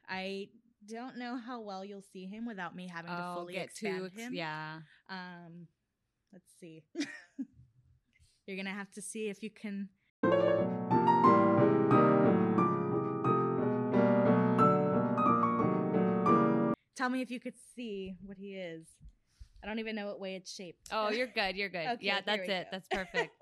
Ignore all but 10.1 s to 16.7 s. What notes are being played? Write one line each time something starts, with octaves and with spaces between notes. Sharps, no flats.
A2 F3 A3 C5
C#5
D5
C#5
B2 F#3 A3
C3 F3 A#3 A5
A#5
A2 E3 G3 A#3 C6
C3 E3 G#3
C3 D#3 G3 A#3 D#6
A2 F#3 A3
C#3 F3 G#3 D6
C3 E3 G#3
C3 F3 A3 D#6
B2 G#3
B2 G3 A#3
B2 F#3 A3
D3 F#3 A3 E6
B2 G3 A#3
D#6
A#2 F3 A#3 D6
C#6
C3 D#3 F#3 A3 C#6
A#2 F#3 A3
C#3 E3 G3 A#3 D6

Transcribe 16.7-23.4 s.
tell me if you could see what he is. I don't even know what way it's shaped. Oh, you're good. You're good. Okay, yeah, that's it. go. That's perfect.